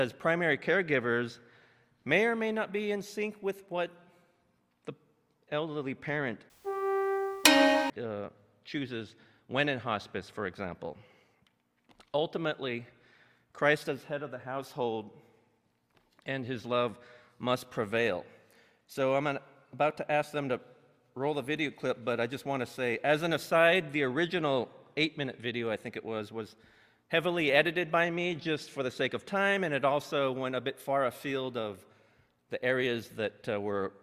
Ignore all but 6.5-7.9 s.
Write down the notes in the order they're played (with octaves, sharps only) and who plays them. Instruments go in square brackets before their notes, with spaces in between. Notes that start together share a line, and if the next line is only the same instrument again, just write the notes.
[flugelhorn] G4
[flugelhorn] C#4 [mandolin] D#4